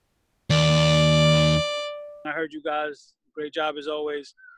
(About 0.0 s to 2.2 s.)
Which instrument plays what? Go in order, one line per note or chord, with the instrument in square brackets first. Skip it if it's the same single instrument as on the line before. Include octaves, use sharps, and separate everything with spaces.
[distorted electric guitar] D#2 [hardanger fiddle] D5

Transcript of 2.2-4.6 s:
I heard you guys. Great job as always.